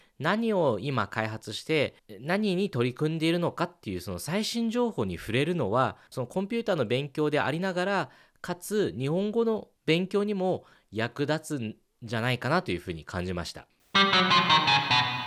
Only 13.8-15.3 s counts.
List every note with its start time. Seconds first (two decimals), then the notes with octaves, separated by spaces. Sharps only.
13.95 G3
14.13 F#3
14.31 F3
14.50 D#3
14.67 C#3
14.91 B2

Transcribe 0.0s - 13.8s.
何を今開発して何に取り組んでいるのかっていうその最新情報に触れるのはそのコンピューターの勉強でありながらかつ日本語の勉強にも役立つんじゃないかなというふうに感じました。